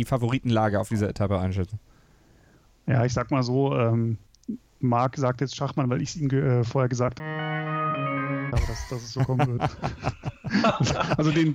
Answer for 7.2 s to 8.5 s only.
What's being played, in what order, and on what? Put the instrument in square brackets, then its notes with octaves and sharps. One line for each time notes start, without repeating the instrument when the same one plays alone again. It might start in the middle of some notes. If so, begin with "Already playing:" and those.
Already playing: [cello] D#3
[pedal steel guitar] F#5
D#5
[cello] C#3 [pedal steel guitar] D#5
[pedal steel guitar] C#5
C5
C#5